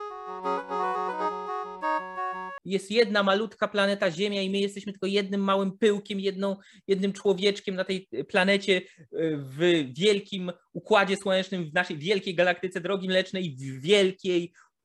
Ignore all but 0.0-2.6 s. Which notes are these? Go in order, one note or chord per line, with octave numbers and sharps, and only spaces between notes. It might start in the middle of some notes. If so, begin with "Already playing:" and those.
Already playing: G#4
F#4
F#3
C#4 G#4
F#3 B4
G#4
F#4 B4
F#3 G#4
D#4 B4
G#4
F#3
F#4
F#3
D#4 C#5
F#3
F#4
F#3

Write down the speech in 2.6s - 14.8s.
jest jedna malutka planeta Ziemia i my jesteśmy tylko jednym małym pyłkiem, jedną, jednym człowieczkiem na tej planecie w wielkim układzie słonecznym, w naszej wielkiej galaktyce drogi mlecznej, w wielkiej